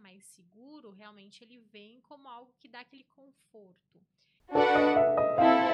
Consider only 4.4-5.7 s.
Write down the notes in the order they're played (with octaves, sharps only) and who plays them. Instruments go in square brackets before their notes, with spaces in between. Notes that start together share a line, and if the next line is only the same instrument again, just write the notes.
[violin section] D4 F#4 B4 D5 F#5 [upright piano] A4
[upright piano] D#5
E5
D#5
[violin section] C4 E4 A4 [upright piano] F5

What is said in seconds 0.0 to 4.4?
mais seguro, realmente, ele vem como algo que dá aquele conforto.